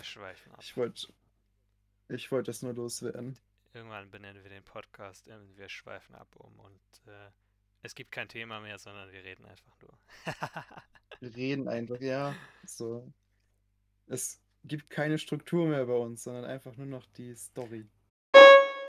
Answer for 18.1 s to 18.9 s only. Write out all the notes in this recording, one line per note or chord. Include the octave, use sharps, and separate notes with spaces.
C#5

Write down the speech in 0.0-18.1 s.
Wir schweifen ab. Ich wollte ich wollte das nur loswerden. Irgendwann benennen wir den Podcast in Wir schweifen ab um und äh, es gibt kein Thema mehr, sondern wir reden einfach nur. Wir reden einfach, ja. So. Es gibt keine Struktur mehr bei uns, sondern einfach nur noch die Story,